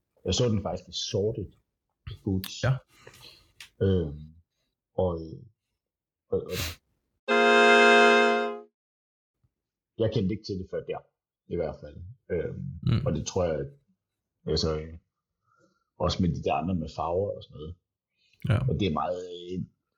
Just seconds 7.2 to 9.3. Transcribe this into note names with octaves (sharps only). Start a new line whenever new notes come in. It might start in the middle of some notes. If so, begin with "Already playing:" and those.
A#3 F4 G#4 C5